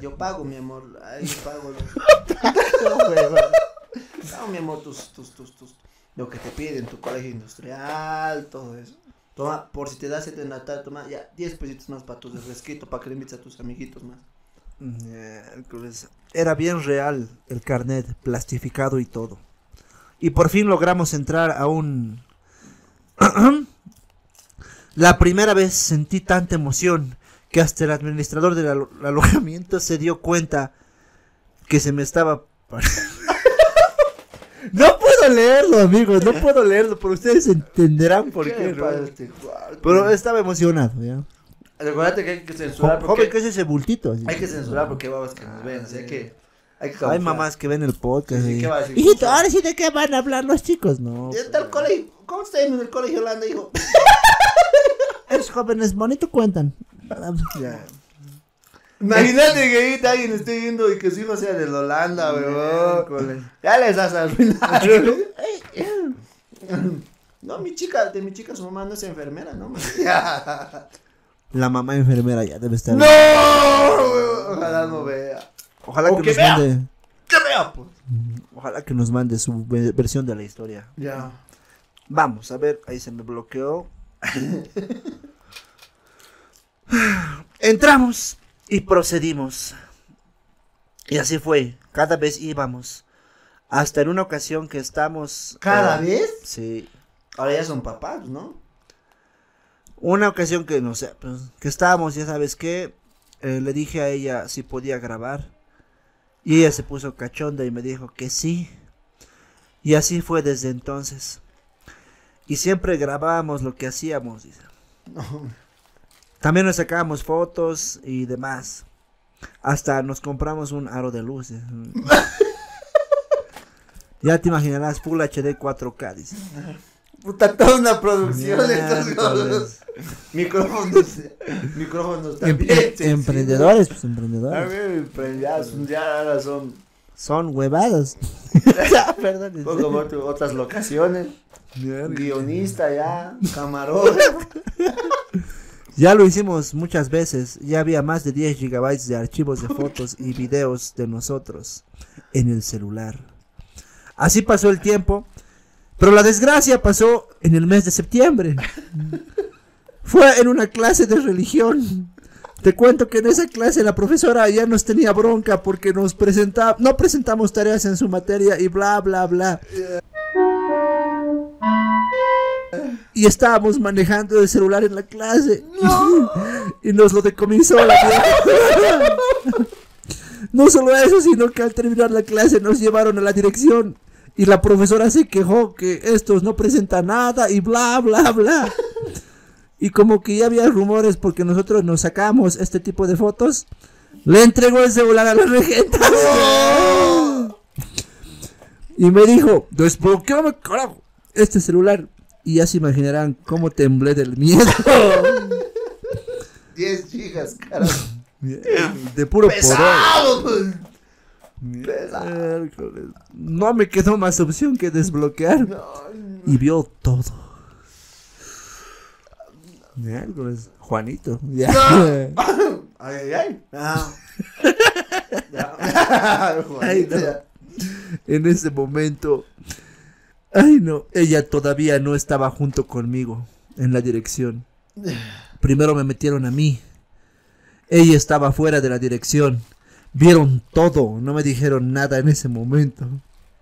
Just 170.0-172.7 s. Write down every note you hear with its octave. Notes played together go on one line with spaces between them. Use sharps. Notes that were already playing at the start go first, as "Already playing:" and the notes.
D#5
D#4 F#4
D4
A3 B5
C5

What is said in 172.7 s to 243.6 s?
Y estábamos manejando el celular en la clase. y nos lo decomisó la. No solo eso, sino que al terminar la clase nos llevaron a la dirección. Y la profesora se quejó que estos no presentan nada y bla bla bla. Y como que ya había rumores porque nosotros nos sacamos este tipo de fotos. Le entregó el celular a la regenta. Y me dijo, desbloqueame carajo este celular. Y ya se imaginarán cómo temblé del miedo. 10 gigas, carajo. De puro. Pesado, pues. Miércoles. No me quedó más opción que desbloquear. Y vio todo. Miércoles. Juanito. Ya. Ay, ay, ay. Ya. Ay, no. Ya. En ese momento. Ay, no. Ella todavía no estaba junto conmigo en la dirección. Primero me metieron a mí. Ella estaba fuera de la dirección. Vieron todo. No me dijeron nada en ese momento.